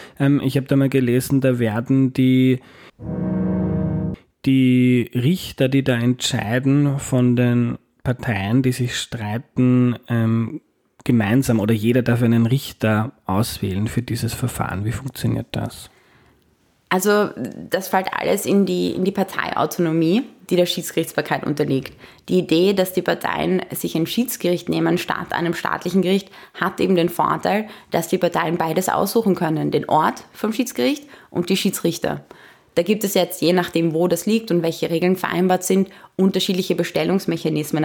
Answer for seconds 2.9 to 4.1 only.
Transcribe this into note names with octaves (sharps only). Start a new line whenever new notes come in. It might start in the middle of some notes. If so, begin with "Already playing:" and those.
E2 G#2 B2 D#3 F#3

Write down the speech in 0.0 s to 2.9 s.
Ähm, ich habe da mal gelesen, da werden die,